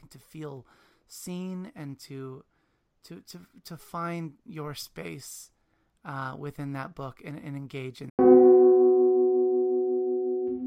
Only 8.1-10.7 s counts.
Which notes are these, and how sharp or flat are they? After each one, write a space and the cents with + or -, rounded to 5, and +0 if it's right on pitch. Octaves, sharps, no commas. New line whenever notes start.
B3 +45 F#4 +0